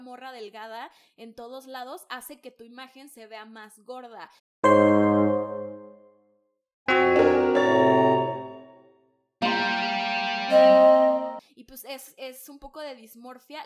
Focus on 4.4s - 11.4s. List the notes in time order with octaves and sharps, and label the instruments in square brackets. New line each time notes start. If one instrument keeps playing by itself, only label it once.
[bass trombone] G#2 [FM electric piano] C5 C#5 C6
[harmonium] F2 G#5 [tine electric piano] C4 F#4
[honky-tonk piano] D4 A#4
[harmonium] A2 C3 A#5 [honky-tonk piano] C#5 A6
[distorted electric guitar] G3 [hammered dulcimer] A#3 C6
[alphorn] C4 [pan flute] D#5